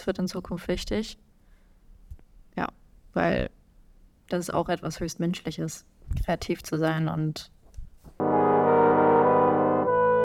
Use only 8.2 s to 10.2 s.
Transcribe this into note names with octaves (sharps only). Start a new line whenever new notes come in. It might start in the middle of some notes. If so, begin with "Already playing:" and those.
Already playing: G#2 D#3 G3 B3
G#4
A#4
A#4
B4
C5
A2 E3 A3 B4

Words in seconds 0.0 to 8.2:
wird in Zukunft wichtig. Ja, weil das ist auch etwas höchst Menschliches, kreativ zu sein und